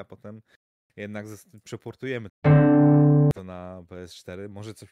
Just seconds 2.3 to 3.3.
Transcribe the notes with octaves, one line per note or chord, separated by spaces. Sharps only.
D3 C4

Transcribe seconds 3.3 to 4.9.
to na PS4. Może coś